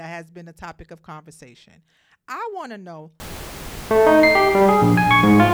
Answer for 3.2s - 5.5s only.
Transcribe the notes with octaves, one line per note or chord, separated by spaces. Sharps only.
A3
D#4
C7
G4
G3
G#4
A#1
G#5
C#6
G#2
F4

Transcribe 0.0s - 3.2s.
that has been a topic of conversation. I want to know